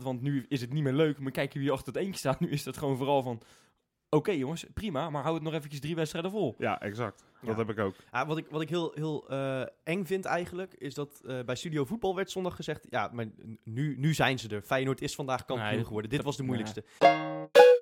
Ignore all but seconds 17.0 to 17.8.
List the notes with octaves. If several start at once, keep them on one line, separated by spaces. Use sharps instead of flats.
D#3 C#5 F5
B4 C#5 G#5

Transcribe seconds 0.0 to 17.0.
Want nu is het niet meer leuk. Maar kijk wie achter het eentje staat. Nu is het gewoon vooral van... Oké jongens, prima. Maar hou het nog eventjes drie wedstrijden vol. Ja, exact. Dat Ja. heb ik ook. Ja, wat ik, wat ik heel, heel eh, eng vind eigenlijk, is dat eh, bij Studio Voetbal werd zondag gezegd... Ja, maar nu, nu zijn ze er. Feyenoord is vandaag kampioen Nee, geworden. Dit dat- was de moeilijkste.